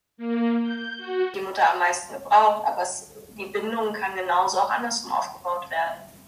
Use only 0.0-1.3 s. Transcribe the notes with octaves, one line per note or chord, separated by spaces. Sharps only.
A#3
G6
F#4